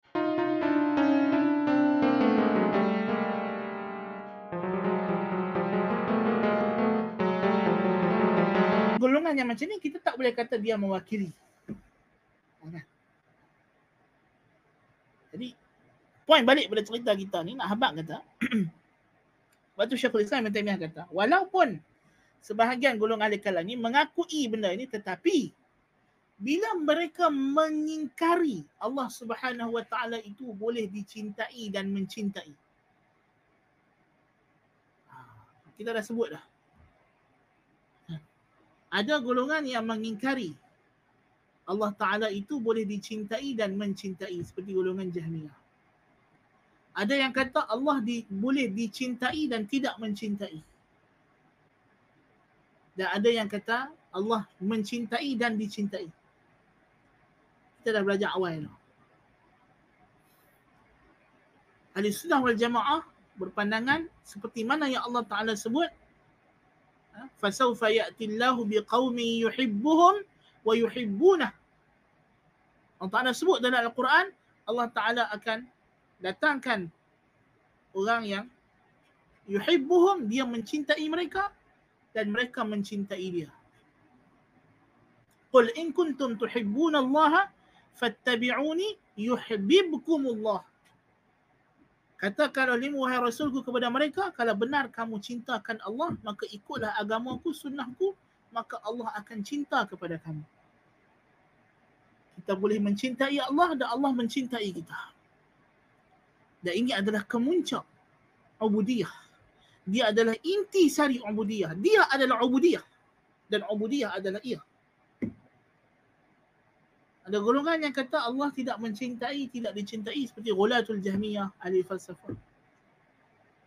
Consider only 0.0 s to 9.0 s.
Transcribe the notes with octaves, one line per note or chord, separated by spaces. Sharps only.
D#4 F4
D#4 F4
D4 E4
C#4 D#4
D4 E4
C4 D4
A#3 C4
A3 B3
G#3 A#3
F#3 G#3
G3 A3
G#3 A#3
F3
F#3
G3
F#3 G#3
F3 G3
F#3
F3 G3
F#3 G#3
G#3 A#3
A3 B3
G#3 A#3
G#3 A#3
G#3 A#3
A3 B3
F#3 G#3
G3 A3
F3 G3
F#3
F3 G3
A3
F#3 G#3
F3 G3
F#3 G#3
G3 A3